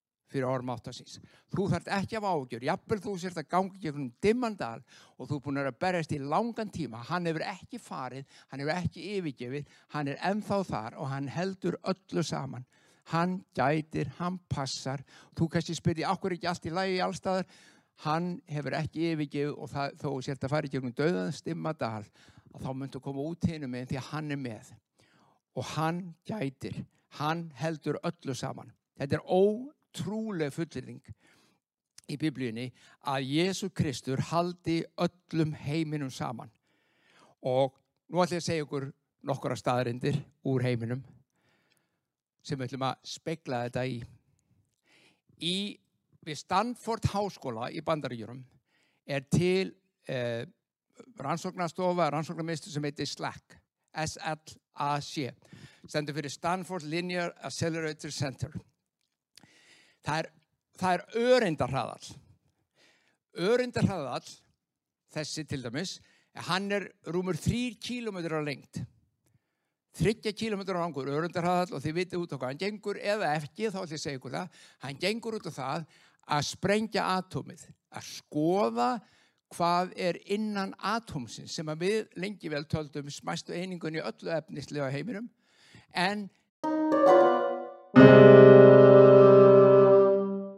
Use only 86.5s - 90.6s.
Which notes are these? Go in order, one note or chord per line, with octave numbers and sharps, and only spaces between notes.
D#4
C#5 D5
F4 B4 F#5 D6
B3
C3 G3 G#3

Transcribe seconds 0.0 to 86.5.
fyrir orð máttarsins. Þú þarf ekki af ágjör, jafnvel þú sért að gangi gegnum dimmandal og þú er búin að berjast í langan tíma. Hann hefur ekki farið, hann hefur ekki yfirgefið, hann er ennþá þar og hann heldur öllu saman. Hann gætir, hann passar. Þú kannski spyrði, okkur er ekki allt í lagi í allstaðar? Hann hefur ekki yfirgefið og það, þó sért að fara í gegnum döðan stimmadal og þá myndu að koma út hinn með því að hann er með. Og hann gætir, hann heldur öllu saman. Þetta er ótrúlega fullirðing í biblíunni að Jésu Kristur haldi öllum heiminum saman. Og nú ætlum ég að segja ykkur nokkura staðarindir úr heiminum sem við ætlum að spekla þetta í. Í við Stanford Háskóla í Bandaríjurum er til eh, rannsóknarstofa, rannsóknarmistur sem heitir SLAC, S-L-A-C, stendur fyrir Stanford Linear Accelerator Center. Það er, það er örindarhraðall. Örindarhraðall, þessi til dæmis, hann er rúmur þrýr kílometrar á lengt. Þryggja kílometrar á langur örundarhraðall og þið vitið út á hvað hann gengur eða ekki, þá ætlum ég að segja ykkur það, hann gengur út á það að sprengja atómið, að skoða hvað er innan atómsins sem að við lengi vel töldum smæstu einingunni öllu efnislega heiminum en